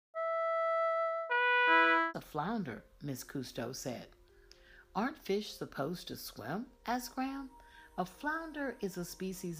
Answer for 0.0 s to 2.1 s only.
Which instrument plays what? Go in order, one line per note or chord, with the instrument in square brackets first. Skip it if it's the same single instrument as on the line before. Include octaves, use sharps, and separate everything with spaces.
[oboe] E5
[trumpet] B4
[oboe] E4